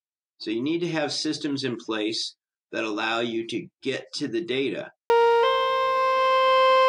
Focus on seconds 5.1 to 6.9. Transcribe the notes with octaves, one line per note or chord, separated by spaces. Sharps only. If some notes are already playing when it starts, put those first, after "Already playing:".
Already playing: A#4
C5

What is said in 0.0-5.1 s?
So you need to have systems in place that allow you to get to the data.